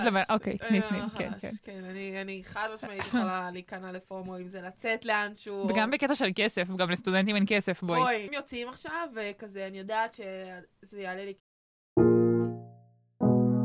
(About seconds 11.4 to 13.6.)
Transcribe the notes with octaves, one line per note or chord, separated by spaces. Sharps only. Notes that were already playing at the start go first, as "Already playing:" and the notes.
A#2 F3 A#3 F4 G#4
B2 G#3 B3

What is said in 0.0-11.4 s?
לבן... אוקיי, אני תני, בן תני, כן, חלש, כן. כן, אני אני חד משמעית יכולה להיכנע לפומו, אם זה לצאת לאנשהו. וגם בקטע של כסף, גם לסטודנטים אין כסף, בואי. בואי, אם יוצאים עכשיו, וכזה, אני יודעת שזה יעלה לי...